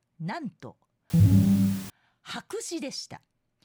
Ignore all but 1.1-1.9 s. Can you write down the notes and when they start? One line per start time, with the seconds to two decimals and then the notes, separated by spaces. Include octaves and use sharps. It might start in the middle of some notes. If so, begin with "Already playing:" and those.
1.13 E3
1.20 G#2
1.26 C#4
1.32 G3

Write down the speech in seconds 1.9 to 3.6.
白紙でした。